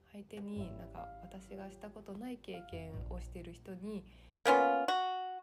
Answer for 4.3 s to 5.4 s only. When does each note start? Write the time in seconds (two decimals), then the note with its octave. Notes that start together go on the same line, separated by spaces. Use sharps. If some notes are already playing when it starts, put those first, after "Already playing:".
4.45 A#3 B3 C#4 F4
4.88 F#4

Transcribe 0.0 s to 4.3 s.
相手になんか私がしたことない経験をしてる人に